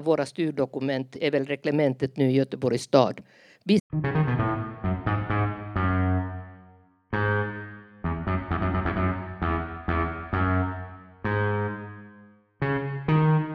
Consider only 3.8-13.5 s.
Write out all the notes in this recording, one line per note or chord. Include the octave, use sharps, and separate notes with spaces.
D#3
C#3
D#3
B2
A2
F#2
G#2
G#2
F#2
G#2
E2
F#2
E2
F#2
F#2
E2
F#2
E2
E2
F#2
G#2
C#3
D#3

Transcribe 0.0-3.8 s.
våra styrdokument, är väl reglementet nu i Göteborgs stad. Vi